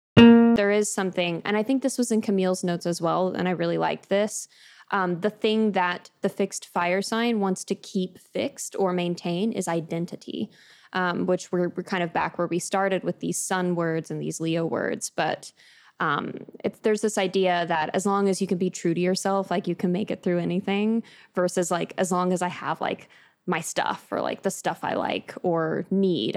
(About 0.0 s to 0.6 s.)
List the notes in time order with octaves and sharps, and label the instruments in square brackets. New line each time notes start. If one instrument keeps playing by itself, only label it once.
[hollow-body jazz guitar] A#3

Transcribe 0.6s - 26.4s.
there is something, and I think this was in Camille's notes as well, and I really liked this. Um, the thing that the fixed fire sign wants to keep fixed or maintain is identity, um, which we're, we're kind of back where we started with these sun words and these Leo words. But um, it's, there's this idea that as long as you can be true to yourself, like you can make it through anything, versus like as long as I have like my stuff or like the stuff I like or need.